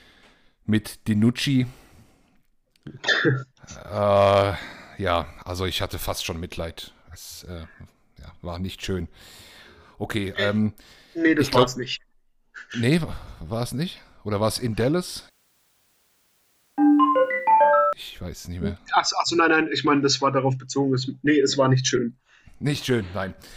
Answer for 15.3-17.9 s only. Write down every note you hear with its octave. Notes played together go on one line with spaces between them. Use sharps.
D4
C6
C5
B6
A5
D5
E6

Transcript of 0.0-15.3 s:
mit Dinucci. äh, ja, also ich hatte fast schon Mitleid. Es äh, ja, war nicht schön. Okay, ähm, Nee, das glaub- war's nicht. nee, war es nicht? Oder war es in Dallas?